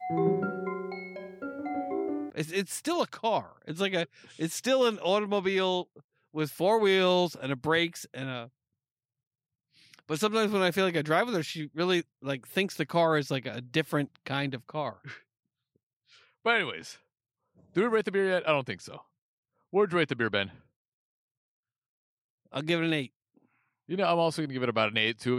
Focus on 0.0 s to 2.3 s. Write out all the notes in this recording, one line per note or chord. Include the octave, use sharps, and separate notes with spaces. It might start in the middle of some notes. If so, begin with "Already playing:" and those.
Already playing: F#5
E3
G4
F#3
F#3 B4
F#4
G5
D5
C#4 B4
D4
F#5
C#4
E4 G4
D4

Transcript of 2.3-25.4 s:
It's it's still a car. It's like a it's still an automobile with four wheels and a brakes and a. But sometimes when I feel like I drive with her, she really like thinks the car is like a different kind of car. But anyways, do we rate the beer yet? I don't think so. Where'd you rate the beer, Ben? I'll give it an eight. You know, I'm also gonna give it about an eight too.